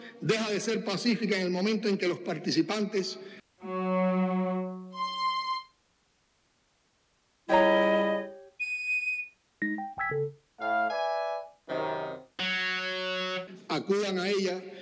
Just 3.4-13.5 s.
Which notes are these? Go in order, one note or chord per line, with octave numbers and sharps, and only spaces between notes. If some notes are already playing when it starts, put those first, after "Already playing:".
F#3
C6
C#2 G3 E4 G4 C#5 D#5 A#5
D#7
G#3 D#4 A#6
G5
G#1 G5 G#5 E6 G#6 B6
G1 C#3 A4
A2 F5
B4 D5 E5 G#5
F#2 C3 D#3
F#3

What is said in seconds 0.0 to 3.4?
deja de ser pacífica en el momento en que los participantes